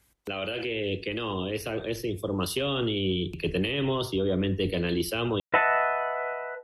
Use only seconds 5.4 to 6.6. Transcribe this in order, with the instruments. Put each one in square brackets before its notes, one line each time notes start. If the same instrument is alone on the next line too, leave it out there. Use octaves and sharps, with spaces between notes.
[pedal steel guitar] B4 D#5 E5 F#5 A5